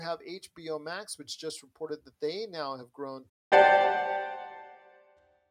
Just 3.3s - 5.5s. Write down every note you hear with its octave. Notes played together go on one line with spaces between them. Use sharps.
G4 C5 D5 F#5 A5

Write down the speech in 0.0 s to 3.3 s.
have HBO Max, which just reported that they now have grown